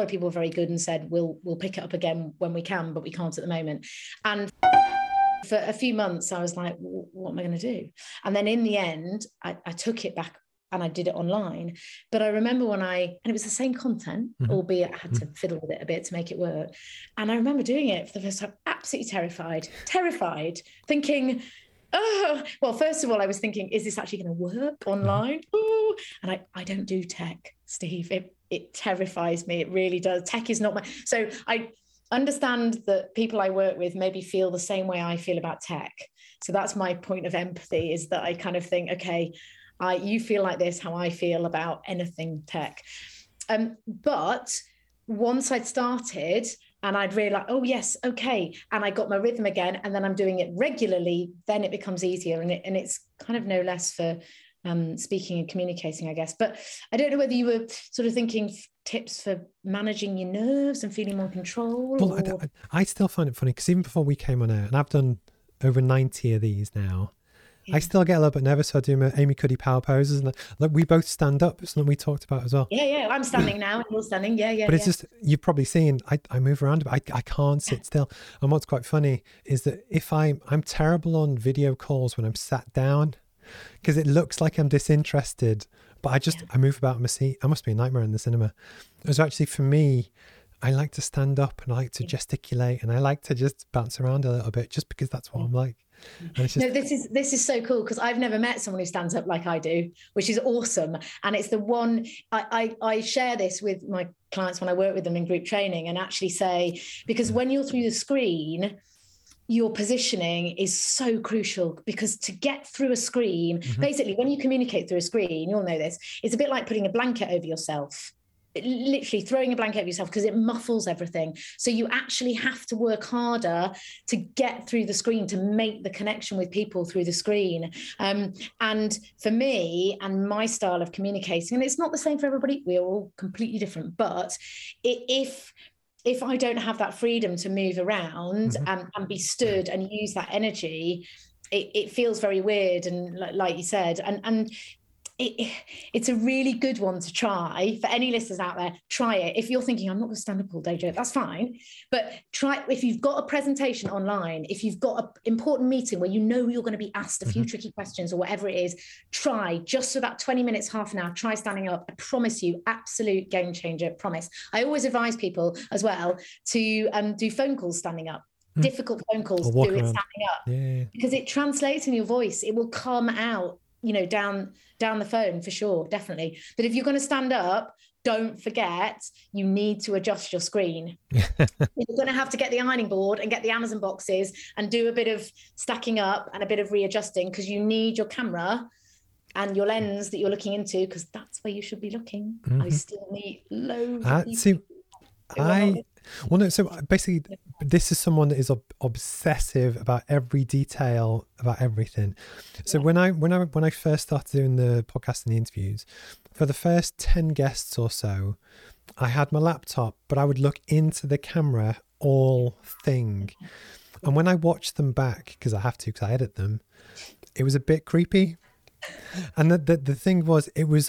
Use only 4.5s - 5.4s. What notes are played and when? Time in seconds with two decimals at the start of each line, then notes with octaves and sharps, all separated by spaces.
4.63 F#5
4.73 G5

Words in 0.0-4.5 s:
of people were very good and said we'll we'll pick it up again when we can but we can't at the moment. And